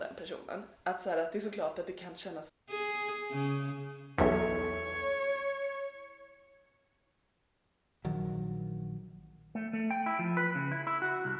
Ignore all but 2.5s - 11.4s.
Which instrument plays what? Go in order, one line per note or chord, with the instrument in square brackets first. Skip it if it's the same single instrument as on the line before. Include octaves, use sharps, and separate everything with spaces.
[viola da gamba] G#4
C#3
[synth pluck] B1 E2 [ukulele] E4 A4 E5 [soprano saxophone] C#5
[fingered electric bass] A#1 D#3 F#3
[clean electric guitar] A3
A3
G5
E4
F3
B4
C#3
E4
E4
F#4
C2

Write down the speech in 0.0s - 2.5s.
den personen. Att, så här, att det är såklart att det kan kännas